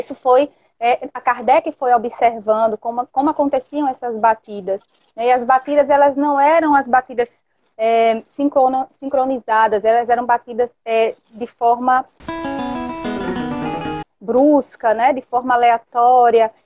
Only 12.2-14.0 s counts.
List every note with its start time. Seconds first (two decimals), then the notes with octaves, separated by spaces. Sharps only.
12.28 E4
12.45 C#4
12.59 B3
12.75 E4
12.89 E4
13.04 G#3 B3
13.16 G3
13.21 F3 B3
13.28 F#3
13.36 D#3 B3
13.51 D3 D4
13.62 D#3
13.65 G#4
13.73 E3
13.81 D#3 G#4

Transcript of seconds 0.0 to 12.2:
Isso foi é, a Kardec foi observando como, como aconteciam essas batidas. Né? E as batidas elas não eram as batidas é, sincrono, sincronizadas, elas eram batidas é, de forma